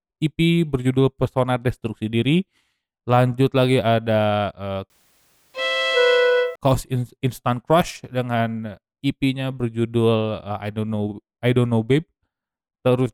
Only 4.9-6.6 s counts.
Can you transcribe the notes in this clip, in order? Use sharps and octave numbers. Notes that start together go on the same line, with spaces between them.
C5 E5
B4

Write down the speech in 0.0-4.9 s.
EP berjudul Pesona Destruksi Diri, lanjut lagi ada, eee,